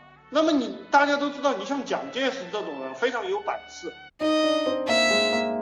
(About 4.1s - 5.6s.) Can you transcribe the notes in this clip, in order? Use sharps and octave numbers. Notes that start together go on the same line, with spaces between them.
D#4 D#5
D4
C4
A#3 E5
G#3
A#3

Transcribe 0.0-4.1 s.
那么你大家都知道，你像蒋介石这种人非常有本事，